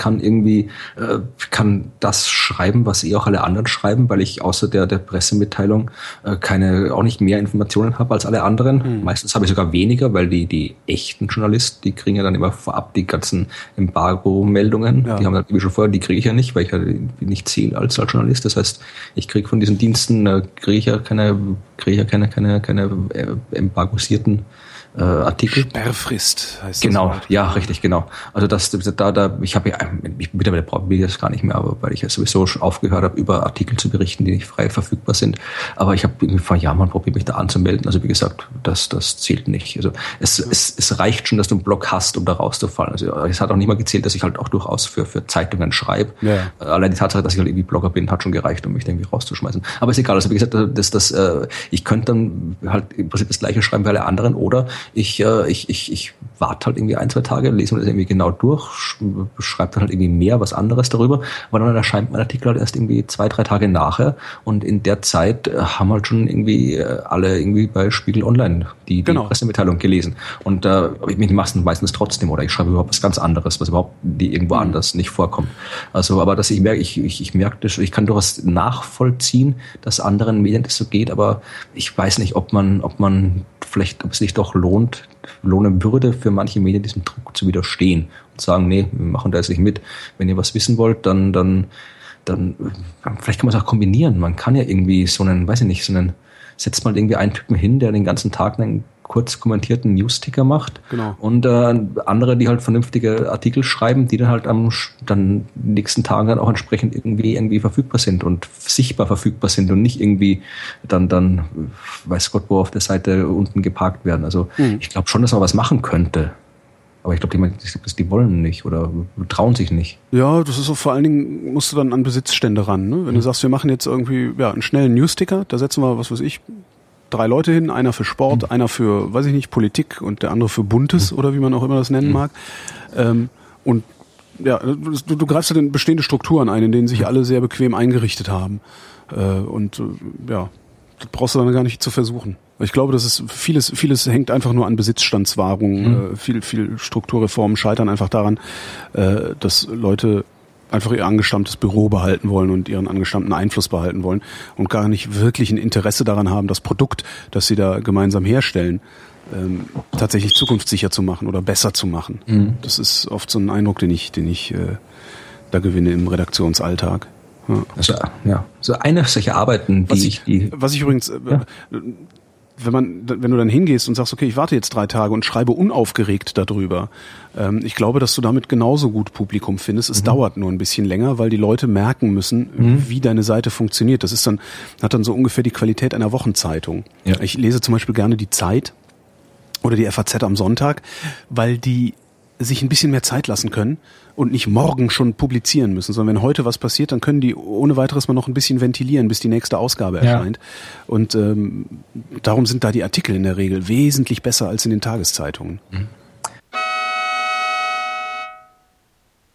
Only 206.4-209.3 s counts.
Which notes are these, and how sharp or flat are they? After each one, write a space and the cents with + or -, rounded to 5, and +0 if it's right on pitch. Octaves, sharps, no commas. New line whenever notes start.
D#5 +45 F#5 +0